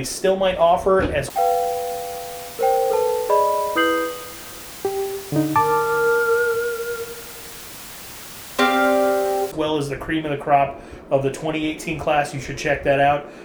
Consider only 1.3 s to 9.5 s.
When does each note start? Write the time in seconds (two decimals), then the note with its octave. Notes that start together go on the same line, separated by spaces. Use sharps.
1.36 B4 F5 G5
2.59 A#4 C5 G5
2.90 A4 B4 A5
3.29 G#4 D5 D#5 B5
3.75 E4 B4 D#6 G6 C7 F#7
4.85 G4
5.32 D3 D#4
5.56 A#4 A5 D6
8.59 C4 G4 D5 F5